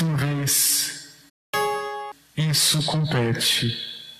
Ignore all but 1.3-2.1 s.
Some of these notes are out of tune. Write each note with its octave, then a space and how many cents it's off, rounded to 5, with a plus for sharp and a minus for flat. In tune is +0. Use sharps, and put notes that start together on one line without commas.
G#4 +0 C#5 +0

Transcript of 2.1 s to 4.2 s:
isso compete